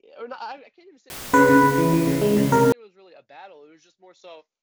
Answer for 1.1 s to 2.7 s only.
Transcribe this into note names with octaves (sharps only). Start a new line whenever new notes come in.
C#3 B4
C#3
C#3
E3
E3
C#3
G#3
C#3
C3 A#4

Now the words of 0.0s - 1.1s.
or not, I, I can't even say